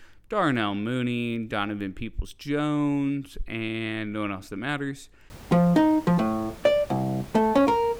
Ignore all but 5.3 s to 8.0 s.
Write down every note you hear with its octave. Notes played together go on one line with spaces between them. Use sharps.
F3
D#4
F3
A2
D5
C2
A3
C#4
A#4